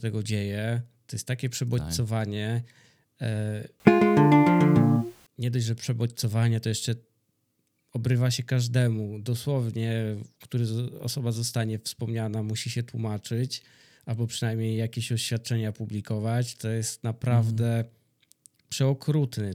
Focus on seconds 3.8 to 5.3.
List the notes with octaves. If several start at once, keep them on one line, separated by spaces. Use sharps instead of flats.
G#3 F4
G#3
D3
D4
F3
D3
A#2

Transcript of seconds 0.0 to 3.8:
tego dzieje. To jest takie przebodźcowanie. E,